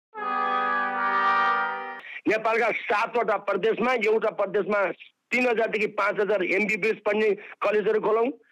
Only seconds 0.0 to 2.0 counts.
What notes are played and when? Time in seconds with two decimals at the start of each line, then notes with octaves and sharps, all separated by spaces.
0.16 G3 B3 G4 G#4
0.95 G4 A#4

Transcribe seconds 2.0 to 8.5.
नेपालका सातवटा प्रदेशमा एउटा प्रदेशमा तिन हजारदेखि पाँच हजार एमबिबिएस पढ्ने कलेजहरू खोलौँ।